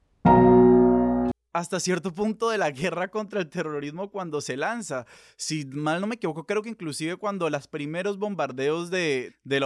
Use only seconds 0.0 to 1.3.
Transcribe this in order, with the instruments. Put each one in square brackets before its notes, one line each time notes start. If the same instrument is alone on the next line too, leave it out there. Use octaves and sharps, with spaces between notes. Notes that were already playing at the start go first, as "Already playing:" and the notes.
[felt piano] B1 B2 F5 A#5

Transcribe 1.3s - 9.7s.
hasta cierto punto de la guerra contra el terrorismo cuando se lanza. Si mal no me equivoco, creo que inclusive cuando los primeros bombardeos de, de la